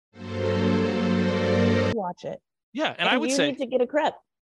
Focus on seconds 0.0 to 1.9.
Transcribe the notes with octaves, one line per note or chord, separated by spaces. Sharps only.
G2 F#3 A#3 A4 C5
A#4 D5
C5 D#5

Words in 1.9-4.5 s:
watch it. Yeah. And, I would you say need to get a crepe.